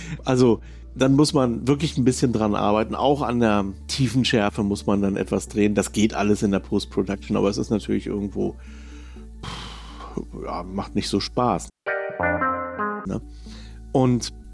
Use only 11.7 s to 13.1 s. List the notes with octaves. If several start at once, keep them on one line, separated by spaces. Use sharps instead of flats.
G4 A#4 D5 D#5 F#5
F2 D4
C4
G#3